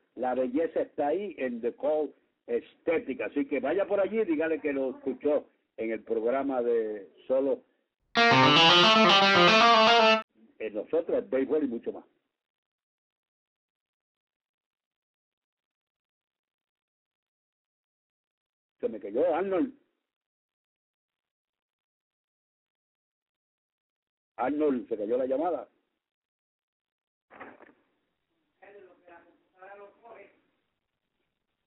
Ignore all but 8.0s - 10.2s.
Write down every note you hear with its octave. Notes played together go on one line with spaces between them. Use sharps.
A#3
C3
D3
E3
F3
A3
A3
F3
G3
G3
F3
A3
A#3
A3
A#3
A3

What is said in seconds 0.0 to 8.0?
La belleza está ahí en The Call Estética. Así que vaya por allí y dígale que lo escuchó en el programa de solo